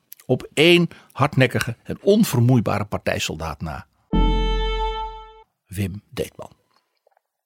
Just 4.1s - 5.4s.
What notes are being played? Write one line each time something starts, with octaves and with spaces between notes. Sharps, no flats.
F1 A4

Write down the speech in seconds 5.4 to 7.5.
Wim Deetman.